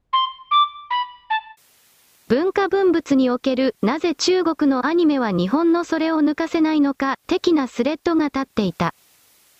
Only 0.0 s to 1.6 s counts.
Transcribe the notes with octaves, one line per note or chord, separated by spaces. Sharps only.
C6
D6
B5
A5